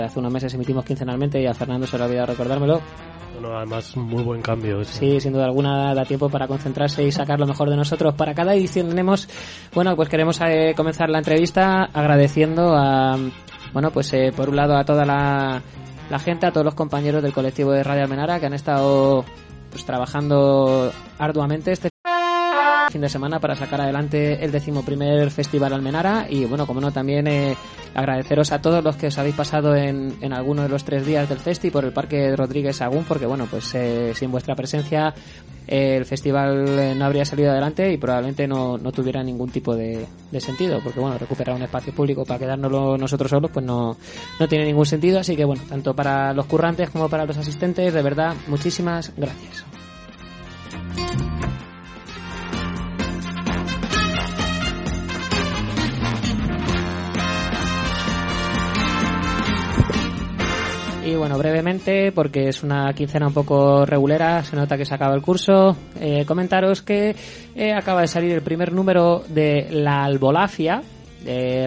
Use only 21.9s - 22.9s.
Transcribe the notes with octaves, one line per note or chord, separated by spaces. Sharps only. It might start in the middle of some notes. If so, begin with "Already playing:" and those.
F4
D4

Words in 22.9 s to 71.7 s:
fin de semana para sacar adelante el decimoprimer Festival Almenara y bueno, como no, también eh, agradeceros a todos los que os habéis pasado en, en alguno de los tres días del festi por el Parque Rodríguez Sagún porque bueno, pues eh, sin vuestra presencia el festival eh, no habría salido adelante y probablemente no, no tuviera ningún tipo de, de sentido porque bueno, recuperar un espacio público para quedárnoslo nosotros solos pues no, no tiene ningún sentido así que bueno, tanto para los currantes como para los asistentes, de verdad, muchísimas gracias. Y bueno, brevemente, porque es una quincena un poco regulera, se nota que se acaba el curso, eh, comentaros que eh, acaba de salir el primer número de La Albolafia, de